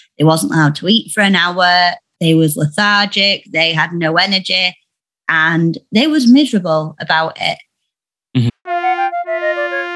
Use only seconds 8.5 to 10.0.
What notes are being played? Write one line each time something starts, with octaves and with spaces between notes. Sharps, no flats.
F4 F5
F#5
G5
F5
F4 E5
D#5
D5
C#5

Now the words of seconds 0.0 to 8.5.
They wasn't allowed to eat for an hour. They was lethargic. They had no energy, and they was miserable about it. Mhm.